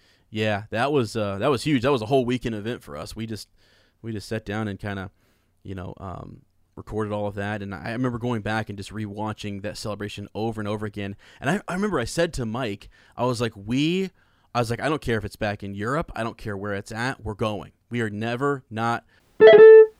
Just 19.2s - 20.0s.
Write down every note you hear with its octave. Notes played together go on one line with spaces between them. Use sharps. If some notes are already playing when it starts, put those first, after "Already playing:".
A4
E5
G#4
A4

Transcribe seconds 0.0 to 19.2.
yeah, that was uh, that was huge. That was a whole weekend event for us. We just we just sat down and kind of you know um, recorded all of that and I remember going back and just rewatching that celebration over and over again and I, I remember I said to Mike I was like we I was like I don't care if it's back in Europe I don't care where it's at we're going we are never not